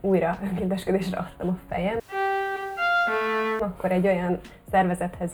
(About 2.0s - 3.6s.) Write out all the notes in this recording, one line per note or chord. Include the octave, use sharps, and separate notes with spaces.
G4
F5
A3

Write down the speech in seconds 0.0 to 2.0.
újra önkénteskedésre adtam a fejem,